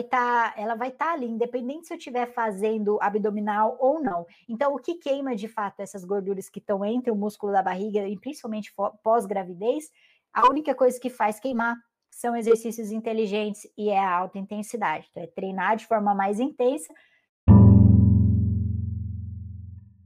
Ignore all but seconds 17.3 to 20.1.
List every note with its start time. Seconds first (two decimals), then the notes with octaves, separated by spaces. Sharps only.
17.48 F2 A2 G3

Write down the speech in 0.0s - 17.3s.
estar tá, ela vai estar tá ali, independente se eu estiver fazendo abdominal ou não. Então, o que queima de fato essas gorduras que estão entre o músculo da barriga e principalmente pós-gravidez, a única coisa que faz queimar são exercícios inteligentes e é a alta intensidade. Então, é treinar de forma mais intensa